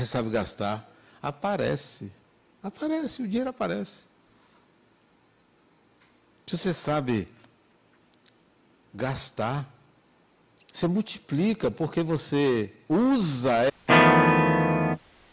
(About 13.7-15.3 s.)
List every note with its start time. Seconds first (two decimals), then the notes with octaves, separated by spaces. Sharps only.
13.89 E2 D#3 F3 A3 B3